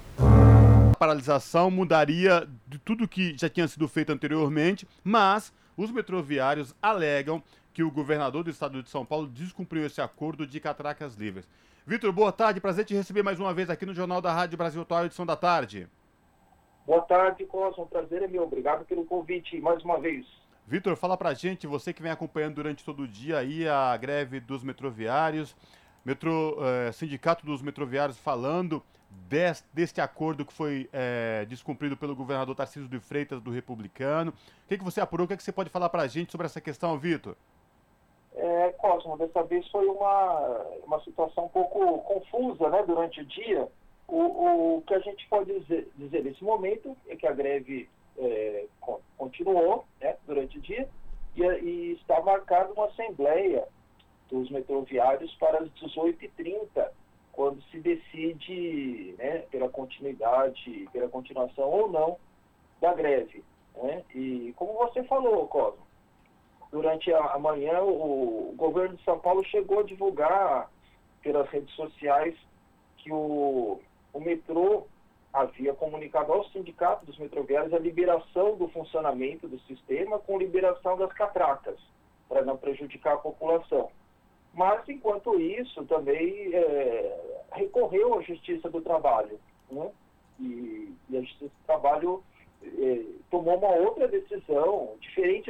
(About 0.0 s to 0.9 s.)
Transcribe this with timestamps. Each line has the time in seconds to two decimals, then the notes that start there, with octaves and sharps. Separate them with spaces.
0.19 C#2 A2